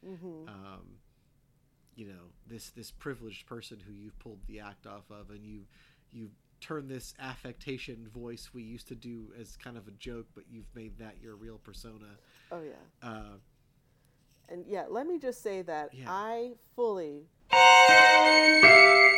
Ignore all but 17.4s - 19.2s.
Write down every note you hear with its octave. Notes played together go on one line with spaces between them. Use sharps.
C5 F#5 A#5
D#4
C#7
G4 E5 F5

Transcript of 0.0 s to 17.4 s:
Mm-hmm. Um, you know, this this privileged person who you've pulled the act off of, and you you turn this affectation voice we used to do as kind of a joke, but you've made that your real persona. oh, yeah. Uh, And yeah, let me just say that Yeah. I fully,